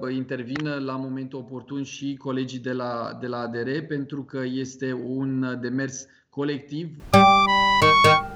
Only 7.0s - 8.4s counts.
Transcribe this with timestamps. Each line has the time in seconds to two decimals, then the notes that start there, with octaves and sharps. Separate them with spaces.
7.14 G3 D6
7.48 B5
7.82 D#3 C#6
8.04 D#3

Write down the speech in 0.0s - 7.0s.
intervină la momentul oportun și colegii de la, de la ADR, pentru că este un demers colectiv